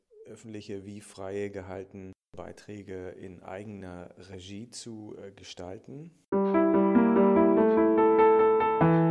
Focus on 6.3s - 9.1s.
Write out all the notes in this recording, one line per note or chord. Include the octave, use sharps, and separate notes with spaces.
G3
E4
G3
A#3
G3
E4
A3
E4
A4
A4
A4
A4
E3